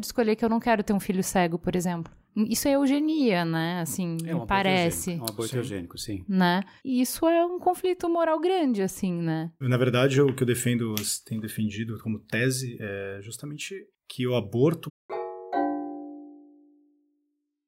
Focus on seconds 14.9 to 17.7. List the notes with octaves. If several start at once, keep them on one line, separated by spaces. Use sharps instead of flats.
F#4 G#4 A#4 E5 G#5
D4 F4 G4 C#5 F5 G5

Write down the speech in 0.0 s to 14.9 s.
de escolher que eu não quero ter um filho cego, por exemplo. Isso é eugenia, né? Assim, É um parece. É um aborto Sim. eugênico, sim. Né? E isso é um conflito moral grande, assim, né? Na verdade, o que eu defendo, tenho defendido como tese é justamente que o aborto